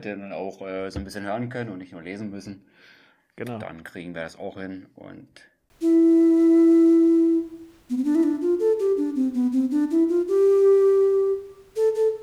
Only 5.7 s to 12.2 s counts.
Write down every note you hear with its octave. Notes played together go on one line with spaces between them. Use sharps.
E4
B3
C4
D4
E4
D4
F4
A4
G4
D4
C4
B3
C4
D4
E4
F4
G4
A4
A4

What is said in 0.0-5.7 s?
die Leute dann auch äh, so ein bisschen hören können und nicht nur lesen müssen. Genau. Dann kriegen wir das auch hin. Und